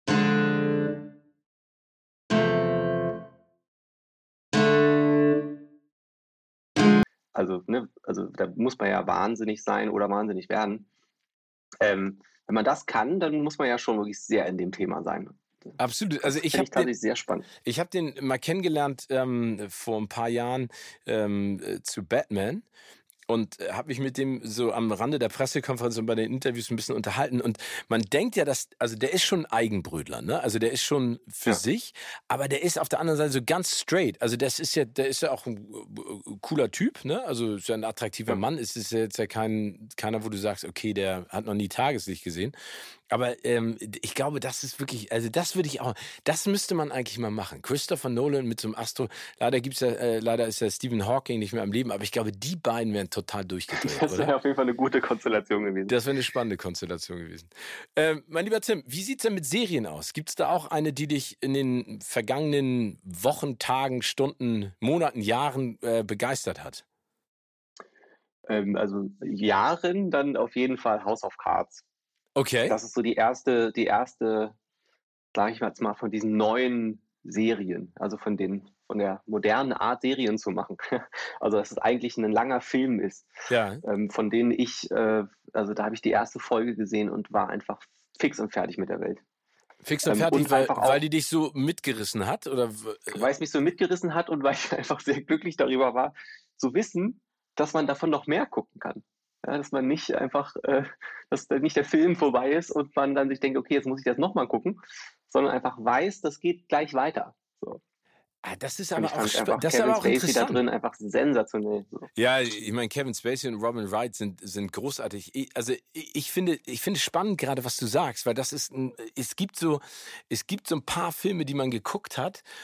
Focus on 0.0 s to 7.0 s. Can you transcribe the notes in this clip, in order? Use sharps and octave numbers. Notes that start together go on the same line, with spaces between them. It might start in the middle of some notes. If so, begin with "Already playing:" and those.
F2 D3 G#3 D4
E2 C3 F3 A3
D3 A3 D4
D3 F3 G#3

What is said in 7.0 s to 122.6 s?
also, ne, also da muss man ja wahnsinnig sein oder wahnsinnig werden. Ähm, wenn man das kann, dann muss man ja schon wirklich sehr in dem Thema sein. Absolut. Also ich habe den sehr spannend. Ich habe den mal kennengelernt ähm, vor ein paar Jahren ähm, äh, zu Batman und äh, habe mich mit dem so am Rande der Pressekonferenz und bei den Interviews ein bisschen unterhalten und man denkt ja, dass also der ist schon Eigenbrötler, ne? Also der ist schon für ja. sich, aber der ist auf der anderen Seite so ganz straight. Also das ist ja der ist ja auch ein äh, cooler Typ, ne? Also ist ja ein attraktiver ja. Mann, ist ist ja jetzt ja kein keiner, wo du sagst, okay, der hat noch nie Tageslicht gesehen, aber ähm, ich glaube, das ist wirklich, also das würde ich auch, das müsste man eigentlich mal machen. Christopher Nolan mit so einem Astro, leider gibt's ja, äh, leider ist ja Stephen Hawking nicht mehr am Leben, aber ich glaube, die beiden wären total durchgedreht. Das wäre auf jeden Fall eine gute Konstellation gewesen. Das wäre eine spannende Konstellation gewesen. Ähm, mein lieber Tim, wie sieht's denn mit Serien aus? Gibt's da auch eine, die dich in den vergangenen Wochen, Tagen, Stunden, Monaten, Jahren äh, begeistert hat? Ähm, also Jahren dann auf jeden Fall House of Cards. Okay. Das ist so die erste, die erste, sage ich jetzt mal, von diesen neuen Serien, also von den von der modernen Art Serien zu machen. Also dass es eigentlich ein langer Film ist, ja. ähm, von denen ich, äh, also da habe ich die erste Folge gesehen und war einfach fix und fertig mit der Welt. Fix und ähm, fertig, ähm, und weil, auch, weil die dich so mitgerissen hat? Oder? Weil es mich so mitgerissen hat und weil ich einfach sehr glücklich darüber war, zu wissen, dass man davon noch mehr gucken kann. Ja, dass man nicht einfach, äh, dass nicht der Film vorbei ist und man dann sich denkt, okay, jetzt muss ich das nochmal gucken, sondern einfach weiß, das geht gleich weiter. So. Ah, das ist aber auch, das Kevin ist aber auch Spacey interessant. da drin einfach sensationell. So. Ja, ich meine, Kevin Spacey und Robin Wright sind, sind großartig. Ich, also ich finde, ich finde spannend gerade, was du sagst, weil das ist, ein, es gibt so, es gibt so ein paar Filme, die man geguckt hat